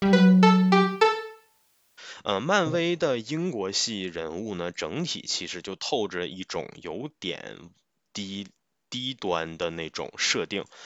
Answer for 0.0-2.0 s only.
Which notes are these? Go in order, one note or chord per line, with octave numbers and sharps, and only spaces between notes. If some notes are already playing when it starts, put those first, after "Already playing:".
G3
F#3 B4
A4
G4
A4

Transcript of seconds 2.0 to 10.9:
呃，漫威的英国系人物呢，整体其实就透着一种有点低。低端的那种设定，